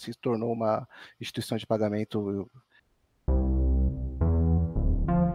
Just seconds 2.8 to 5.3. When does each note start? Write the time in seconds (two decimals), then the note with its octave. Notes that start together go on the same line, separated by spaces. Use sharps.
3.28 C2
4.21 E2
4.76 D1
5.08 F3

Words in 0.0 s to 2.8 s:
se tornou uma instituição de pagamento